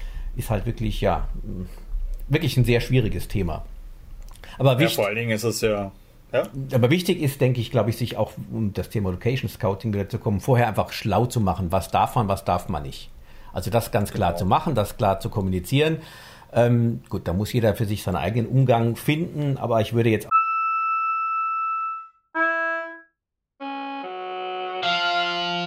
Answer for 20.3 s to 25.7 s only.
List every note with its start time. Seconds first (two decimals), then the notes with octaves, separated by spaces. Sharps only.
20.33 E6
22.36 E4
23.61 C#4
24.03 F#3
24.83 F3 F5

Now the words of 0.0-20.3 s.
ist halt wirklich, ja, wirklich ein sehr schwieriges Thema. Aber ja, wichtig, vor allen Dingen ist es ja, ja. Aber wichtig ist, denke ich, glaube ich, sich auch um das Thema Location Scouting wieder zu kommen, vorher einfach schlau zu machen, was darf man, was darf man nicht. Also das ganz klar genau. zu machen, das klar zu kommunizieren. Ähm, gut, da muss jeder für sich seinen eigenen Umgang finden, aber ich würde jetzt